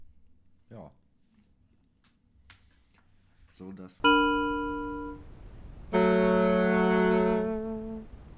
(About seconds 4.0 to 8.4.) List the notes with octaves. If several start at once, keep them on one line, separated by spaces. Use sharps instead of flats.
D4 A#4 B5 F6 D#7 F#7
F#3 A3